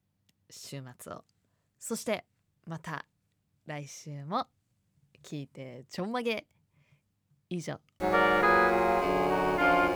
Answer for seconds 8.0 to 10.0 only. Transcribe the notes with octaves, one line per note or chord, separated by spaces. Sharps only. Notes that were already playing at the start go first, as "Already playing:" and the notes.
Already playing: G#2 F#3
A#4 D5
A#2 F#3 G#4 B4
F4 G#4
F#2 D3 F#3
D#4 F#4
F#2 F3 D4 F4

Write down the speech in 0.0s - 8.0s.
週末をそしてまた来週も聞いてちょんまげ以上